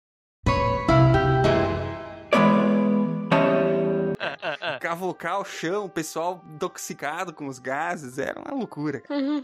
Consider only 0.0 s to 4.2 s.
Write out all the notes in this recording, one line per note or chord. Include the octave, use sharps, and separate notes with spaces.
A#2 B4 C#5
C2 E4 F5
C3 G4
F#2 A#2 E3 G#3
E3 G#3 A3 B3 C#5 D5
E2 G3 C#4 C#5 D#5 A5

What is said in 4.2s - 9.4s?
cara. Cavocar o chão, o pessoal intoxicado com os gases, era uma loucura.